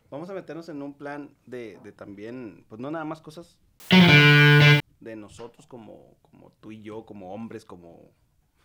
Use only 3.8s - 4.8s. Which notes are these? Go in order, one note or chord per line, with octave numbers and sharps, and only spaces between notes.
F#3
F3
D3
D3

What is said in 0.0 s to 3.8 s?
Vamos a meternos en un plan de, de, también, pues no nada más cosas